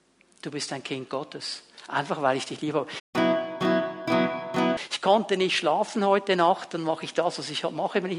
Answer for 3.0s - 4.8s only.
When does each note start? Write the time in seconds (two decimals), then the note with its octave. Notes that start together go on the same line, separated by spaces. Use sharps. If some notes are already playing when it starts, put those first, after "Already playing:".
3.15 F#3 B3 E4
3.61 F#3 B3 E4
4.07 F#3 B3 E4
4.54 F#3 B3 E4